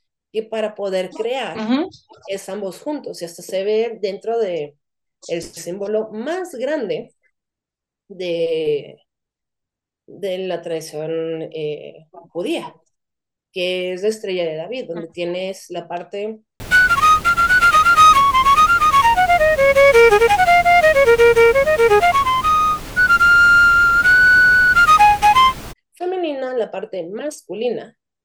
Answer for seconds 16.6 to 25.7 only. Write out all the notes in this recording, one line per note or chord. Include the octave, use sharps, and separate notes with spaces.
F#6
F6
C#6
D#6
F6
F6
F#6
F6
D#6
F6
D#6
C#6
C6
C#6
D#6
F6
D#6
C#6
A#5
F#5
F5
D#5
C#5
C#5
A#4
G#4
A#4
G#5
F#5
F5
F5
D#5
C#5
A#4
A#4
A#4
C#5
D#5
A#4
G#4
F5
C#6
C6
D#6
F#6
F6
F6
F#6
F6
D#6
G#5
G#5
C6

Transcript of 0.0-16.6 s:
y para poder crear es ambos juntos, y hasta se ve dentro de el símbolo más grande de, de la tradición eh, judía, que es la estrella de David, donde tienes la parte